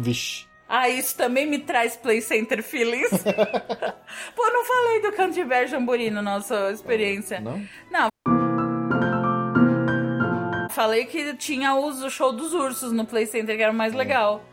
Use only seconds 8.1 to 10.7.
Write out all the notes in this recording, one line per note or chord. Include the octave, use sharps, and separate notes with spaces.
C3 E3 A#3 D6
E6
C3 F3 A3 F6
G6
E6
D6
C3 E3 A#3 F6
G6
A2 F3 A3 F6
G6